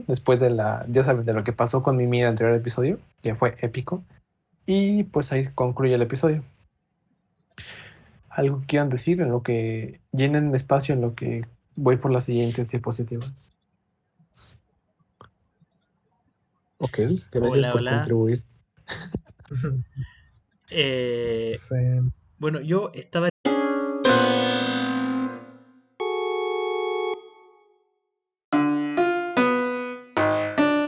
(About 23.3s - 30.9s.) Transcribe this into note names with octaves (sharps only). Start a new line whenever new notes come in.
C#4 D4 G#4
A#2 B3 C4 C5 F#5 F#6
F#4 G#4 A4 C#6
D3
F4
B3
G#1
D4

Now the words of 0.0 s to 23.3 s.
después de la, ya saben, de lo que pasó con Mimi en el anterior episodio, que fue épico. Y pues ahí concluye el episodio. ¿Algo que quieran decir en lo que llenen espacio en lo que voy por las siguientes diapositivas? Ok, gracias Hola, por hola. contribuir. Eh, Sí. bueno, yo estaba